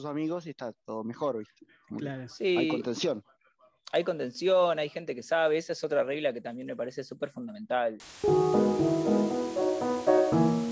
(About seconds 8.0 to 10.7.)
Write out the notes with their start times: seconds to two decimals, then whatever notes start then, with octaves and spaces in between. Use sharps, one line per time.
8.24 G#4
8.28 D#3 F#4
8.53 G#3 B3 D#4 A#4
8.79 D#3 E4
9.05 G#3 B3 D#4 A#4
9.30 B3
9.56 D#4 F#4 C#5
9.81 B3
10.07 D#4 F#4 C#5
10.32 E3 A#3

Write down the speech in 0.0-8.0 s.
amigos y está todo mejor, ¿viste? claro. Sí. Hay contención hay contención, hay gente que sabe, esa es otra regla que también me parece súper fundamental.